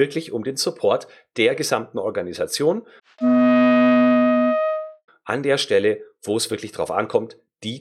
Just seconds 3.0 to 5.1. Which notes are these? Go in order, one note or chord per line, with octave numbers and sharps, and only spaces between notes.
B3 D#5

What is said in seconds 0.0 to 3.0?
wirklich um den Support der gesamten Organisation